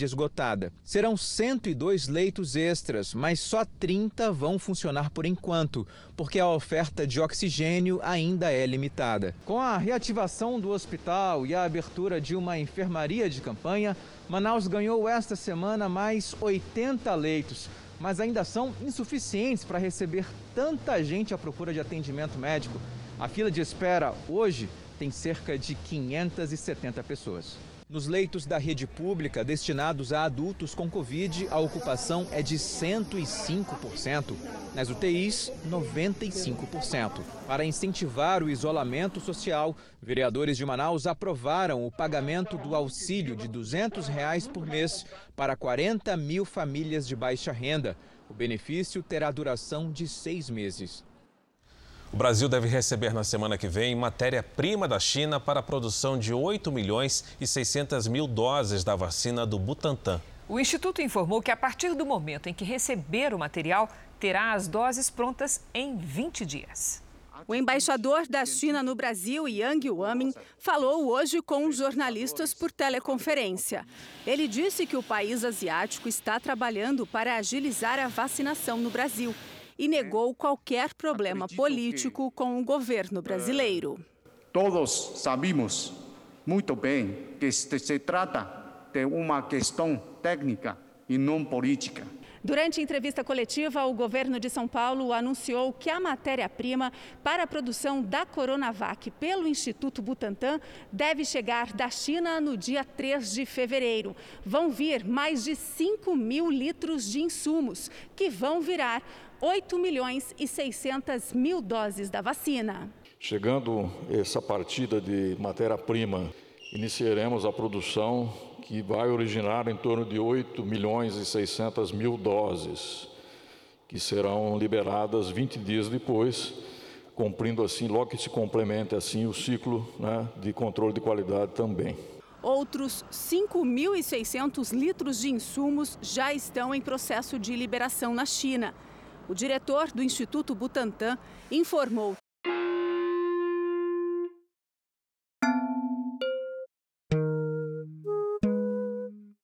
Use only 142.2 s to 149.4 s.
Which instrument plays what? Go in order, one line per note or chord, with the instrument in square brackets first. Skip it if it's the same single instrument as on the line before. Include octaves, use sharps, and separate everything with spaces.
[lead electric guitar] F4 G#5
[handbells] B3 C4 A5
C5
[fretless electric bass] D#3 [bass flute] A#4
[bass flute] G#4
[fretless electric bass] G#3 [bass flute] B4